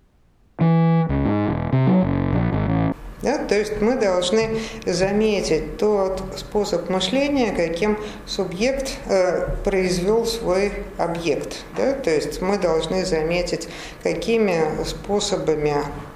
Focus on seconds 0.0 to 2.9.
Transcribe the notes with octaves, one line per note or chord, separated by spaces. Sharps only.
E3
C#2
G#2
E1
C3
F#3
F#1
A#1
G#1
A1